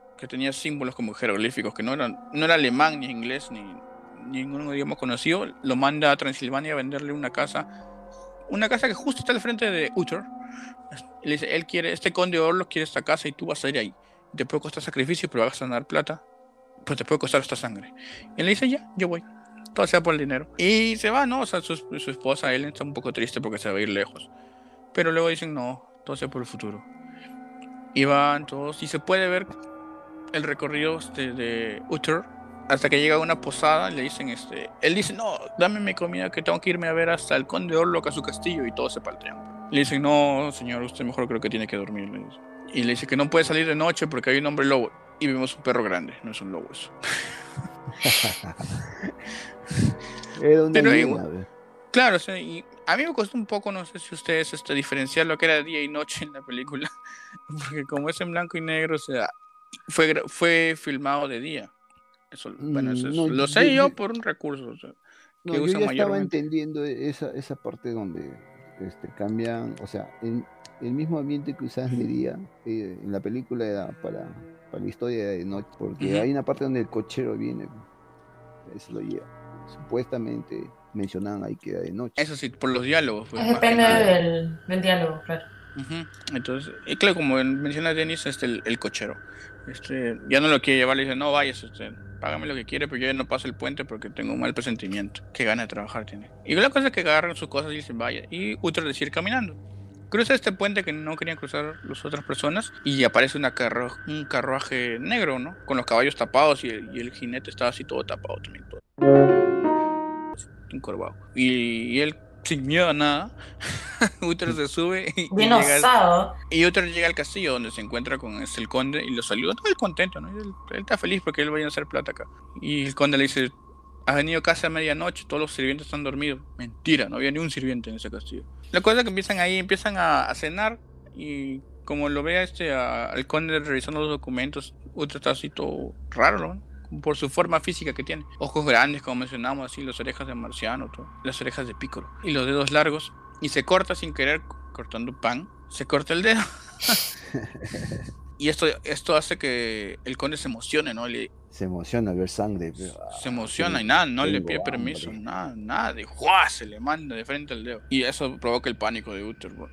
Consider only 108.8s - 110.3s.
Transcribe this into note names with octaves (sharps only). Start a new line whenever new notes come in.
C#3 F4
F#4
F4
D#4